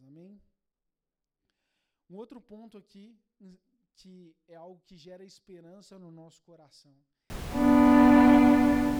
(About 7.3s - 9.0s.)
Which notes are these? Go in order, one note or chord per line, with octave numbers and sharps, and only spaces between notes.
B3 D4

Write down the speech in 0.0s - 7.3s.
Amém? Um outro ponto aqui, que é algo que gera esperança no nosso coração.